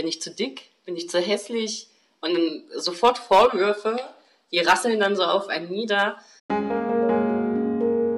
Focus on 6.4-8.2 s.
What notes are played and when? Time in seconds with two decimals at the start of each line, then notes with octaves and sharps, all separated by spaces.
6.50 G#3 C#4
6.70 A#3
6.77 A#4
6.89 A#3
7.02 C#5
7.09 G#3
7.29 F#4
7.56 C#4
7.81 A#4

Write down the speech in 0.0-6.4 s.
Bin ich zu dick? Bin ich zu hässlich? Und dann sofort Vorwürfe, die rasseln dann so auf einen nieder